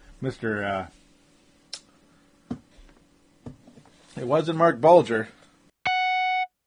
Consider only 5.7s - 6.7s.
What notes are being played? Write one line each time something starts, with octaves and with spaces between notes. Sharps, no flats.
F#5